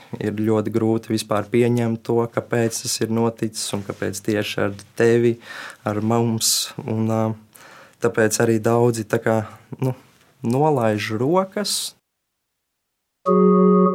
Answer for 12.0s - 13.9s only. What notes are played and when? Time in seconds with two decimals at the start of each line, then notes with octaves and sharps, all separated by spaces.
13.27 F#3 F#4 G#4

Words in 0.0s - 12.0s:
Ir ļoti grūti vispār pieņemt to, kāpēc tas ir noticis un kāpēc tieši ar tevi, ar mums. Un, tāpēc arī daudzi tā kā, nu, nolaiž rokas.